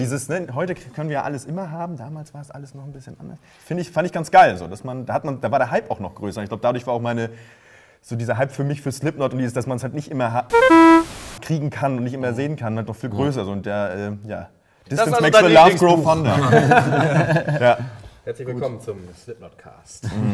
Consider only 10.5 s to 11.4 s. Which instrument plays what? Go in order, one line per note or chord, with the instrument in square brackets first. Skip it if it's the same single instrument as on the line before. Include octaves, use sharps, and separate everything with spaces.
[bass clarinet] A#4
C5
E4